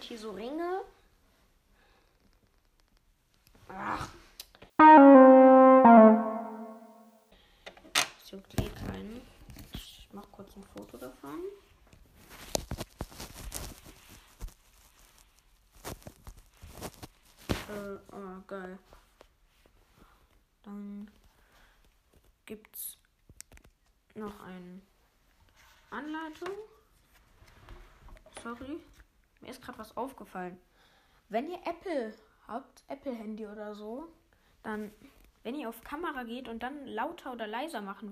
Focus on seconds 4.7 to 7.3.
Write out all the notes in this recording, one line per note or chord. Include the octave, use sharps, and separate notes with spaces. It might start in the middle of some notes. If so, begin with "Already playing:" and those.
D#4
C#4
C4
A#3
A3